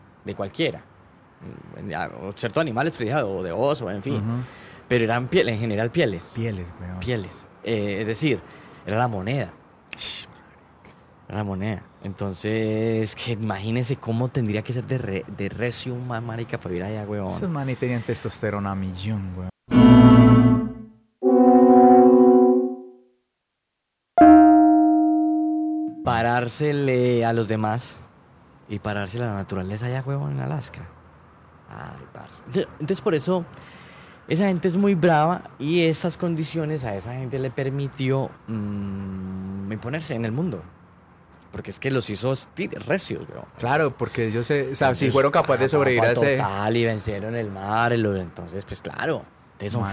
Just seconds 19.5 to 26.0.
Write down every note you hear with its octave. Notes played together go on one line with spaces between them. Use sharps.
A#1 B2 A3 B3 C4
B3 C4 F#4
D#4 F5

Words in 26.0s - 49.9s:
parársele a los demás y pararse a la naturaleza allá, huevón, en Alaska. Ay, parce. Entonces, por eso, esa gente es muy brava y esas condiciones a esa gente le permitió mm, imponerse en el mundo. Porque es que los hizo recios, weón. Claro, porque ellos, se, o sea, si Entonces, fueron capaces de ah, sobrevivir a ese... Total, y vencieron el mar. el- entonces, pues claro, ustedes son Mano.